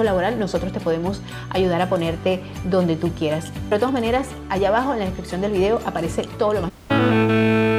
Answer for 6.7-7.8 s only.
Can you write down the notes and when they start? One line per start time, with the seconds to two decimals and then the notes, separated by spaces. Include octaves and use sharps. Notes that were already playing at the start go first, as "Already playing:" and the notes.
6.90 A2 C#4
6.99 B3
7.10 A3
7.29 A3